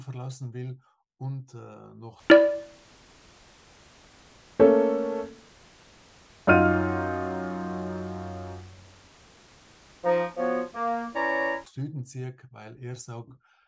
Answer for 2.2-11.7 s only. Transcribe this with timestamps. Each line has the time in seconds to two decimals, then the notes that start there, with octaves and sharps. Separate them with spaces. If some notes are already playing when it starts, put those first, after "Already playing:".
2.30 E4 D5
4.59 A3 A#3 C#4 A4
6.47 F#2 D#4 F4 F6 D#7
10.04 F3 D#4
10.37 F3 B3 F#4 C#5
10.74 A#3
11.15 E3 C#4 E4 C#5 D5 A#5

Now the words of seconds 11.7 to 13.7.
Süden zieht, weil er sagt,